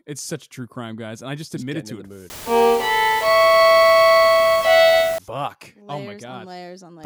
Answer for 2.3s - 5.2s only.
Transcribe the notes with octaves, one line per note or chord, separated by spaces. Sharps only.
A#3 G4
A4 B5
E5 C#6
E5 F#5